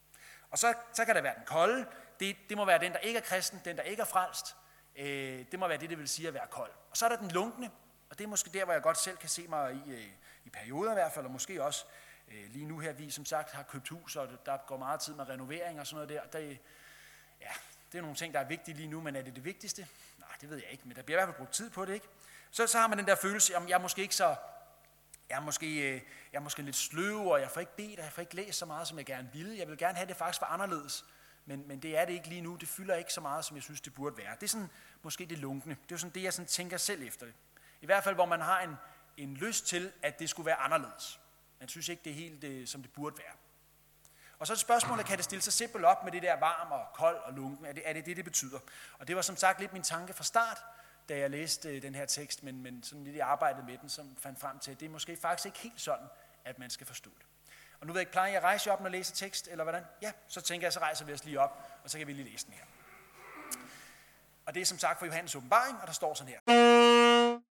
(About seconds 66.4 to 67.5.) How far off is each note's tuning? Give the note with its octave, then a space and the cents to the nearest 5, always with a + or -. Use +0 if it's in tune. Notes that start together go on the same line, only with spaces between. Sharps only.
A#3 +35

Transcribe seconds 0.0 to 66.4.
Og så, så kan der være den kolde, det, det må være den, der ikke er kristen, den, der ikke er frelst. Øh, det må være det, det vil sige at være kold. Og så er der den lunkne, og det er måske der, hvor jeg godt selv kan se mig i, øh, i perioder i hvert fald, og måske også øh, lige nu her, vi som sagt har købt hus, og der går meget tid med renovering og sådan noget der. der ja, det er nogle ting, der er vigtige lige nu, men er det det vigtigste? Nej, det ved jeg ikke, men der bliver i hvert fald brugt tid på det, ikke? Så, så har man den der følelse, om jeg er måske ikke så jeg er, måske, øh, jeg er måske lidt sløv, og jeg får ikke bedt, og jeg får ikke læst så meget, som jeg gerne ville. Jeg vil gerne have, det faktisk var anderledes men, men det er det ikke lige nu. Det fylder ikke så meget, som jeg synes, det burde være. Det er sådan, måske det lunkne. Det er jo sådan det, jeg sådan tænker selv efter det. I hvert fald, hvor man har en, en lyst til, at det skulle være anderledes. Man synes ikke, det er helt det, som det burde være. Og så er spørgsmålet, kan det stille sig simpelt op med det der varm og kold og lunken? Er det, er det det, det betyder? Og det var som sagt lidt min tanke fra start, da jeg læste øh, den her tekst, men, men sådan lidt i arbejdet med den, som fandt frem til, at det er måske faktisk ikke helt sådan, at man skal forstå det. Og nu ved jeg ikke, plejer jeg at rejse op, når jeg læser tekst, eller hvordan? Ja, så tænker jeg, så rejser vi os lige op, og så kan vi lige læse den her. Og det er som sagt fra Johannes åbenbaring, og der står sådan her.